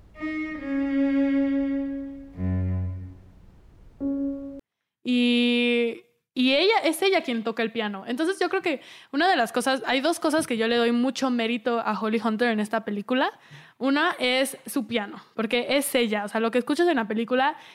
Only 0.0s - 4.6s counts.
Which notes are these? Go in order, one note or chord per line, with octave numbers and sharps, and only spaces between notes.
D#4
C#4
F#2
C#4